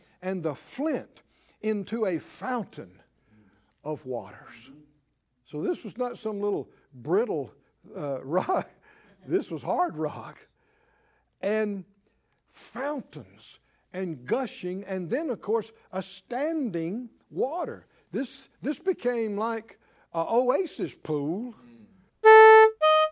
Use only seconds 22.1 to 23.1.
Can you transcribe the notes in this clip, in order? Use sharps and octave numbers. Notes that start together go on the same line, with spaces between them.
A4
D#5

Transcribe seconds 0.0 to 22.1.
and the flint into a fountain of waters. So this was not some little brittle uh, rock, this was hard rock. And fountains and gushing, and then, of course, a standing water. This, this became like an oasis pool